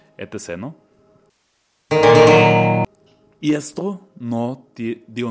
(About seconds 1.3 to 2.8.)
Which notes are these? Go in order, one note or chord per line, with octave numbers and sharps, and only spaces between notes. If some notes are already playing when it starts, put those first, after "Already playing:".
D#3
A#2
D#3
F#3